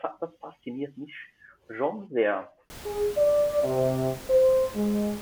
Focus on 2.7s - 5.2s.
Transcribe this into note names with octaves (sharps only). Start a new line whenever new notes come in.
G#4
D5
C3
C5
G#3